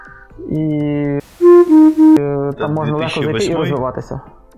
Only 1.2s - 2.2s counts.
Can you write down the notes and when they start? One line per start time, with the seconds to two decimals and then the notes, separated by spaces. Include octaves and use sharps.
1.42 F4
1.69 D#4
1.97 D#4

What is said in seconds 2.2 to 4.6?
там можна легко зайти і розвиватися.